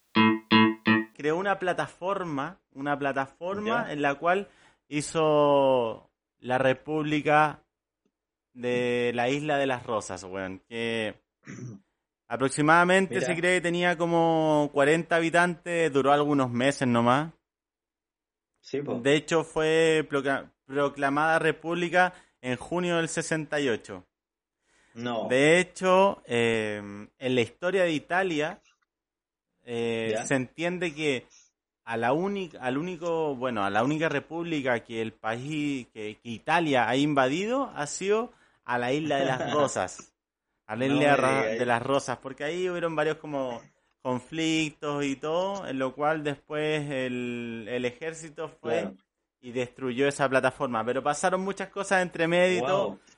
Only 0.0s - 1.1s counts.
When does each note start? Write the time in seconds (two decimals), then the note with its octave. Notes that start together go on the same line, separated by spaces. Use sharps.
0.16 A2
0.52 A2
0.87 A2